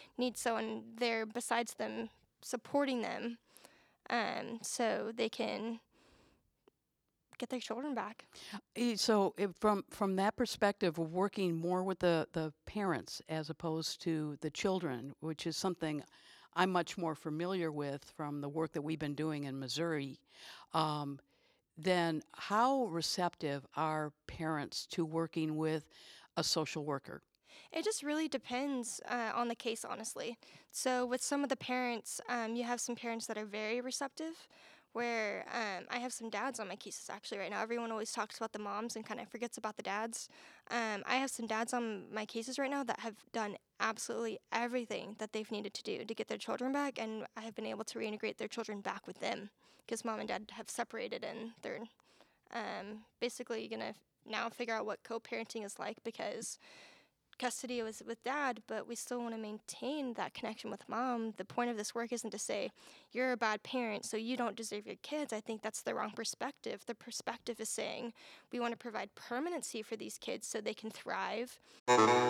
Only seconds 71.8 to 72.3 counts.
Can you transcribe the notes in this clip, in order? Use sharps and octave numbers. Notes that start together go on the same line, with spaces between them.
B2
A2
B2